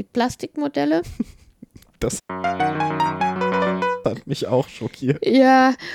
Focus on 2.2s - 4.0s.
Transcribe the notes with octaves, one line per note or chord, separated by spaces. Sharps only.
F#2
F#2 F5
D#3 F#5
D#3
G#5
F#2
A#5
F#2
F#3 G#5
F#3
B4
F#2 B4
D5
F#2
B4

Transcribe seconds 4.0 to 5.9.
hat mich auch schockiert. Ja,